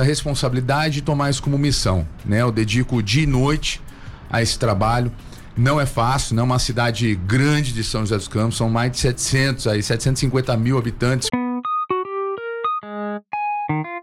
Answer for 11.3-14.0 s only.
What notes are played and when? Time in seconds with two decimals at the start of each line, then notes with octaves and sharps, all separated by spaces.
11.33 B3
11.65 D#6
11.90 F#4
12.05 G4
12.38 A#4
12.64 D#6
12.83 G#3
13.33 G#5
13.69 D#3
13.84 F4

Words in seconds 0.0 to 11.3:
responsabilidade de tomar isso como missão, né? Eu dedico dia e noite a esse trabalho. Não é fácil, não é uma cidade grande de São José dos Campos, são mais de 700, aí 750 mil habitantes